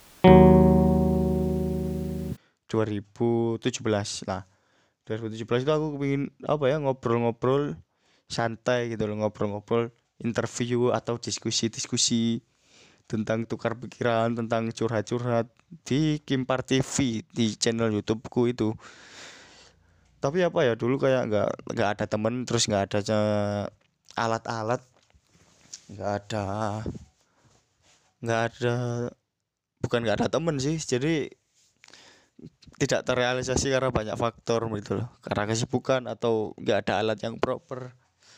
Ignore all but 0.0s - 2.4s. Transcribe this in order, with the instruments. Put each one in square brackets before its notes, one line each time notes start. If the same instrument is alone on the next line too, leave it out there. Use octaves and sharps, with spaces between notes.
[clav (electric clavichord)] D#2 F#3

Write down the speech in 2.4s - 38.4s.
2017 lah. 2017 itu aku pengen apa ya ngobrol-ngobrol santai gitu loh ngobrol-ngobrol interview atau diskusi-diskusi tentang tukar pikiran tentang curhat-curhat di Kimpar TV di channel YouTubeku itu. Tapi apa ya dulu kayak nggak nggak ada temen terus nggak ada alat-alat nggak ada nggak ada bukan nggak ada temen sih. Jadi tidak terrealisasi karena banyak faktor gitu loh. Karena kesibukan atau nggak ada alat yang proper.